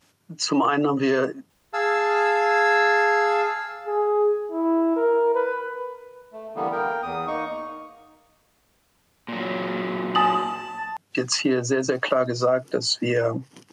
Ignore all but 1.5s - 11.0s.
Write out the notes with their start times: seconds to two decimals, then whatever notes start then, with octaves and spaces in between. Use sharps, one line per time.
1.73 G#4 F5 A5 E6
3.87 G#4
4.51 E4
4.96 A#4
5.34 B4
6.32 A3
6.56 D3 E3 G3 A#3 B3
6.72 A#3 A#4 G5
7.03 E2 D#6
7.27 A#3 D#4 C#6
9.28 A#2 F#3
10.15 G#5 A5 D#6 F#7